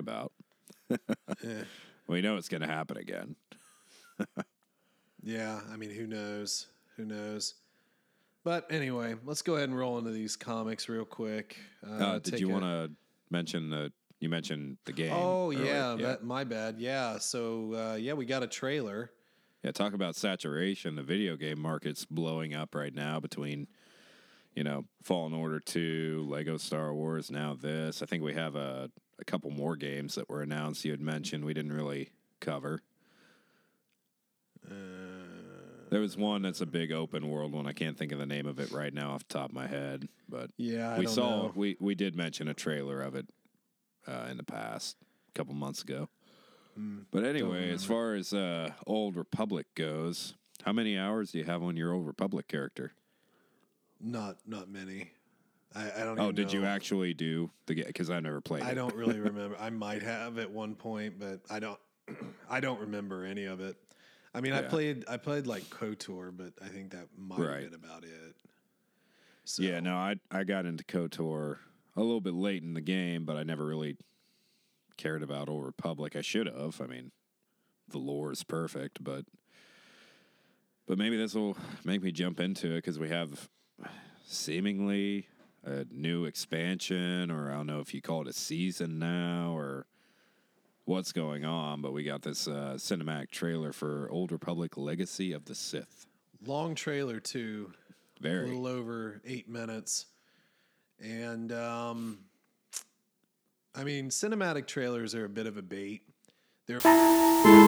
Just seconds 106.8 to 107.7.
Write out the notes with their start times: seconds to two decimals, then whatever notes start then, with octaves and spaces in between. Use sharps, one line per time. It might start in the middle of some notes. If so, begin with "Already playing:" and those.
106.85 E4 A5 A#5
107.45 G#3 E4 A4 C6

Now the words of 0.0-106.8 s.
about. eh, We know it's going to happen again. yeah, I mean, who knows? Who knows? But anyway, let's go ahead and roll into these comics real quick. Uh, Uh, did you want to mention the? You mentioned the game. Oh earlier. yeah, That, my bad. Yeah, so uh, yeah, we got a trailer. Yeah, talk about saturation. The video game market's blowing up right now between, you know, Fallen Order 2, Lego Star Wars, now this. I think we have a, a couple more games that were announced you had mentioned we didn't really cover. Uh, There was one that's a big open world one. I can't think of the name of it right now off the top of my head, but yeah, I we don't saw know. we we did mention a trailer of it uh, in the past, a couple months ago. Mm, But anyway, as far as uh, Old Republic goes, How many hours do you have on your Old Republic character? Not not many. I, I don't. Oh, did you actually do the game? Because I never played I it. don't really remember. I might have at one point, but I don't. I don't remember any of it. I mean, I played. I played like KOTOR, but I think that might Right. have been about it. So, Yeah, no, I I got into KOTOR a little bit late in the game, but I never really cared about Old Republic. I should have. I mean, the lore is perfect, but but maybe this will make me jump into it because we have seemingly a new expansion, or I don't know if you call it a season now, or what's going on. But we got this uh, cinematic trailer for Old Republic: Legacy of the Sith. long trailer too. a Very. little over eight minutes. And um, I mean, cinematic trailers are a bit of a bait. They're